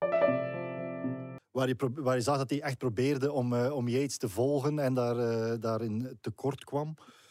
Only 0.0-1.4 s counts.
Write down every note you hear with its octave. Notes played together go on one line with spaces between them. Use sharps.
F3 D5
E5
D5
C3
F3
F3
C3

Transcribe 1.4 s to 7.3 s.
Waar, je, waar je zag dat hij echt probeerde om, uh, om Yates te volgen en daar, daarin tekort kwam.